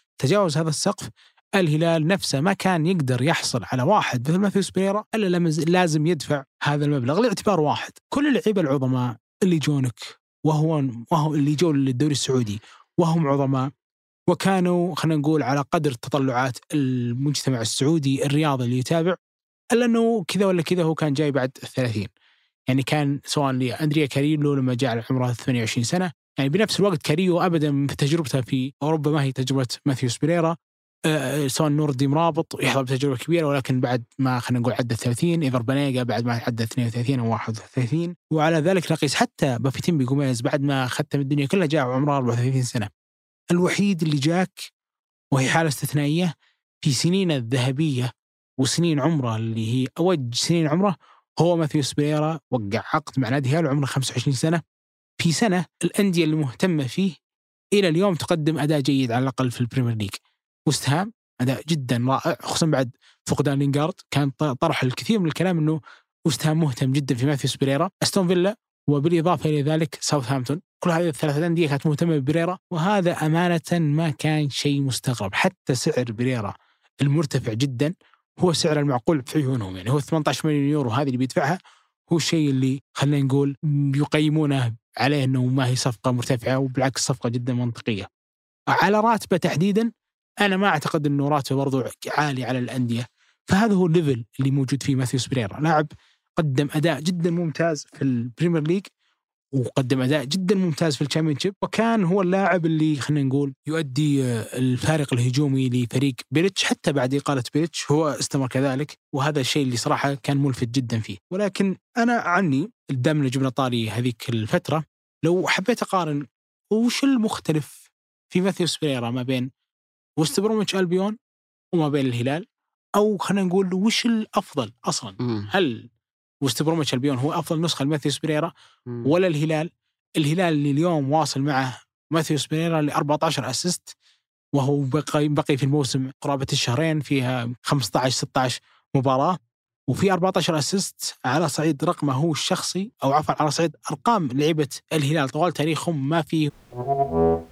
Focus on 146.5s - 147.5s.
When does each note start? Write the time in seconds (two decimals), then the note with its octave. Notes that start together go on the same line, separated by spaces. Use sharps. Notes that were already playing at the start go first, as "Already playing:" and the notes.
146.73 B2
146.84 C#3
146.94 C#3
147.04 E2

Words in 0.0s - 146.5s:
تجاوز هذا السقف الهلال نفسه ما كان يقدر يحصل على واحد مثل ماثيوس بيريرا إلا لازم يدفع هذا المبلغ لاعتبار واحد. كل اللعيبة العظماء اللي جونك وهو وهو اللي جو للدوري السعودي. وهم عظماء. وكانوا خلينا نقول على قدر تطلعات المجتمع السعودي الرياضي اللي يتابع إلا إنه كذا ولا كذا هو كان جاي بعد الثلاثين. يعني كان سواء لأندريا كاريلو لما جاء عمره 28 سنة. يعني بنفس الوقت كاريلو ابدا في تجربته في أوروبا ما هي تجربة ماثيوس بيريرا. آه، سواء نور الدين مرابط يحظى بتجربة كبيرة ولكن بعد ما خلينا نقول عدى 30 إيفر بانيجا بعد ما عدى 32 أو 31 وعلى ذلك نقيس حتى بافيتيمبي جوميز بعد ما ختم الدنيا كلها جاء وعمره 34 سنة. الوحيد اللي جاك وهي حالة استثنائية في سنين الذهبية وسنين عمره اللي هي اوج سنين عمره هو ماثيوس بيريرا وقع عقد مع نادي هلال وعمره 25 سنة. في سنة الأندية اللي مهتمه فيه إلى اليوم تقدم أداء جيد على الأقل في البريمير ليج. وست هام أداء جدا رائع خصوصا بعد فقدان لينجارد كان طرح الكثير من الكلام إنه وست هام مهتم جدا في ماثيوس بيريرا أستون فيلا وبالإضافة إلى ذلك ساوثهامبتون. كل هذه الثلاثه أندية كانت مهتمة ببريرا وهذا أمانة ما كان شيء مستغرب. حتى سعر بريرا المرتفع جدا هو سعر المعقول في عيونهم. يعني هو 18 مليون يورو هذه اللي بيدفعها هو الشيء اللي خلينا نقول يقيمونه عليه إنه ما هي صفقة مرتفعة وبالعكس صفقة جدا منطقية. على راتبه تحديدا أنا ما أعتقد إنه راتبه برضو عالي على الأندية. فهذا هو ال level اللي موجود فيه ماثيوس بريرا لاعب قدم أداء جدا ممتاز في البريمير ليج وقدم أداء جدا ممتاز في الشامبيونشيب وكان هو اللاعب اللي خلينا نقول يؤدي آه، الفارق الهجومي لفريق بيليتش حتى بعد إقالة بيليتش هو استمر كذلك وهذا الشيء اللي صراحة كان ملفت جدا فيه. ولكن أنا عني دام جبنا طاري هذيك الفترة. لو حبيت أقارن وش المختلف في ماثيوس بريرا ما بين وست بروميتش ألبيون وما بين الهلال أو خلينا نقول وش الأفضل أصلا مم. هل وست بروميتش ألبيون هو أفضل نسخة لماثيوس بريرا. ولا الهلال الهلال اللي اليوم واصل معه ماثيوس بريرا ل 14 assist وهو بقي بقي في الموسم قرابة الشهرين فيها 15 16 مباراة وفي 14 assist على صعيد رقمه هو الشخصي أو عفوا على صعيد أرقام لعيبه الهلال طوال تاريخهم ما فيه